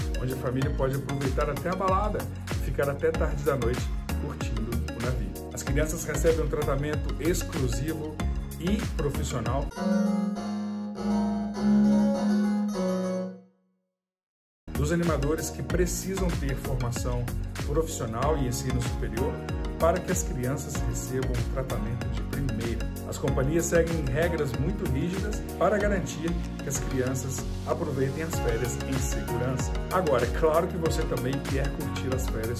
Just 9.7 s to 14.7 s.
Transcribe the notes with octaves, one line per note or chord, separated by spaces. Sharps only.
A#4
G#2 F#3 A#3 B4
A#4
G#4
G#2 F3 A#3
B1 A#2 G#3
D#4
C#2 B2 G#3 B3
C#4
D#4
C#4
G#2 F3 B3 D#4
F#4
G#4
D#5
A#2 F#3 B3 C#5
D#5
C#5